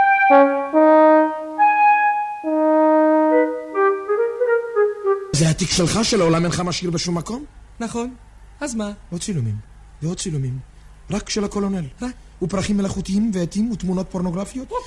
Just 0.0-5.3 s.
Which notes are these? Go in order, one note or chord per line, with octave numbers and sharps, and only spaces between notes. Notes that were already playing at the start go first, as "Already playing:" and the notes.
Already playing: G5
C#4
D#4
G#5
D#4
B4
G4
G#4
A#4
B4
A#4
G#4
G4